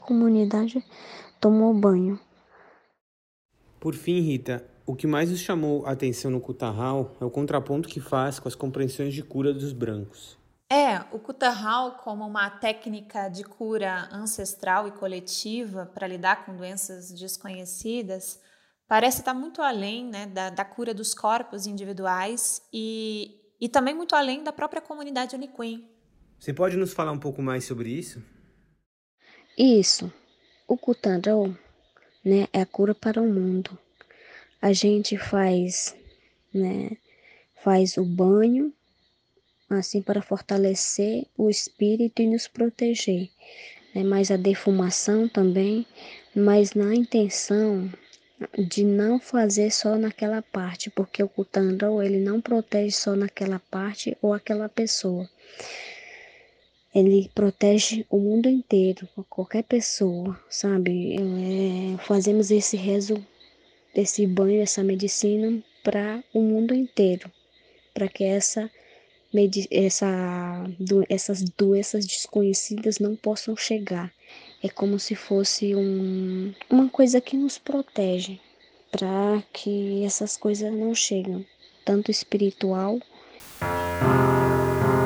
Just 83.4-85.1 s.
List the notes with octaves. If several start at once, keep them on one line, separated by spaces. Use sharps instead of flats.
F2
C3 F3 G#3
F2
C3 F3 G#3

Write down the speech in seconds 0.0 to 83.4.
comunidade tomou banho. Por fim, Rita, o que mais nos chamou a atenção no Kutarral é o contraponto que faz com as compreensões de cura dos brancos. É, o Kutarral, como uma técnica de cura ancestral e coletiva para lidar com doenças desconhecidas, parece estar muito além né, da, da cura dos corpos individuais e, e também muito além da própria comunidade Uniquim. Você pode nos falar um pouco mais sobre isso? Isso. O Kutarral né, é a cura para o mundo. A gente faz, né, faz o banho assim para fortalecer o espírito e nos proteger. Né? Mas a defumação também, mas na intenção de não fazer só naquela parte, porque o Kutandro ele não protege só naquela parte ou aquela pessoa. Ele protege o mundo inteiro, qualquer pessoa, sabe? É, fazemos esse rezo, esse banho, essa medicina para o mundo inteiro, para que essa essa, essas doenças desconhecidas não possam chegar. É como se fosse um, uma coisa que nos protege para que essas coisas não cheguem, tanto espiritual